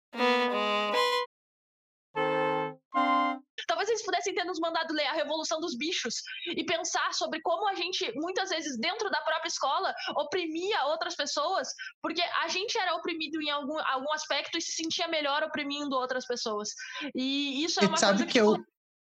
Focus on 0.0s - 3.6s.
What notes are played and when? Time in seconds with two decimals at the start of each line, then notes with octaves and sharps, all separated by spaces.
0.14 A#3 B3
0.50 G#3
0.92 B4 C6
2.17 D#3 C4 A4 C5 A5
2.95 C4 D4 F5 C6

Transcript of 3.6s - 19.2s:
Talvez eles pudessem ter nos mandado ler A Revolução dos Bichos e pensar sobre como a gente, muitas vezes, dentro da própria escola, oprimia outras pessoas, porque a gente era oprimido em algum, algum aspecto e se sentia melhor oprimindo outras pessoas. E isso é uma sabe coisa que, que eu